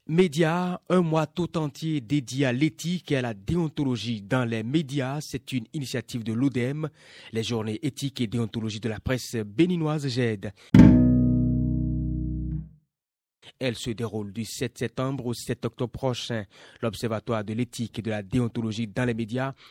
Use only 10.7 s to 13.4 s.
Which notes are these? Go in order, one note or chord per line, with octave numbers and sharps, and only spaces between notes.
B1 D#3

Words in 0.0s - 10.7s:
Média, un mois tout entier dédié à l'éthique et à la déontologie dans les médias. C'est une initiative de l'ODEM, les journées éthiques et déontologie de la presse béninoise GED.